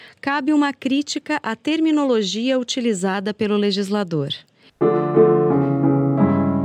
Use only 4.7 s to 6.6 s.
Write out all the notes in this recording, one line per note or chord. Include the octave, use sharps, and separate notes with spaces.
D3 F3 A3 D4
D3 F3 A3 D4
E2 C#3 E3
E2 C#3 E3
G2 E3 G#3 C#4 E4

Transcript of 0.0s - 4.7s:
cabe uma crítica à terminologia utilizada pelo legislador.